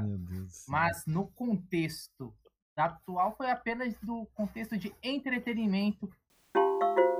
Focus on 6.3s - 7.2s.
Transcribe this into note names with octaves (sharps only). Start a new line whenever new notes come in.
C#4 F4 G4 F5 A5 C6
F5 C#6 E6
F4 F#4 C5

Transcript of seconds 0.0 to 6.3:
Meu Deus. Mas no contexto atual foi apenas do contexto de entretenimento